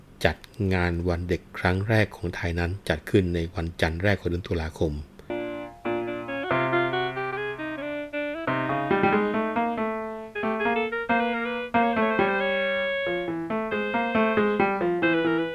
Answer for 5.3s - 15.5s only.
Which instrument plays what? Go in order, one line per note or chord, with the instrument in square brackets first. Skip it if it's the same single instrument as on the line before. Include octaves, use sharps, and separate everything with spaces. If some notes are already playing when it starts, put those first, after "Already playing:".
Already playing: [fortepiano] A#2 [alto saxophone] D4
[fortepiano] A#2 [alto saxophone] D4
[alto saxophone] D4
C#4
F#4
[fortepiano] C3 [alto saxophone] F4
[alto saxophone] F4
F#4
G4
G4
G#4
D#4
C#4
D4
D4
E4
[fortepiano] C3 [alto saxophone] D#4
[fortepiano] C#3
G3
G3
G#3
A3
A#3
A3
[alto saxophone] G#4
[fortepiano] A3 [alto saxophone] G4
[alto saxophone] G#4
[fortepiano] A#3
[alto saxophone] A4
A#4
[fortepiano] A#3 [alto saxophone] C5
[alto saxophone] B4
A#4
B4
[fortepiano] A#3 [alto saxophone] C5
[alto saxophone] C#5
[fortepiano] A3 [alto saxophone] C5
[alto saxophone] C#5
C5
[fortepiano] G3 [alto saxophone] C#5
[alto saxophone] C5
C#5
[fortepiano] F3
E3
A3
[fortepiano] G#3 [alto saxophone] C5
[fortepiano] A#3
A3
G#3
G3
F3
[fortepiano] E3 [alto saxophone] C5
[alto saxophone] B4
[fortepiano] E3 [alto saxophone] A#4
[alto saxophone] B4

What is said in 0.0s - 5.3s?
จัดงานวันเด็กครั้งแรกของไทยนั้นจัดขึ้นในวันจันทร์แรกของเดือนตุลาคม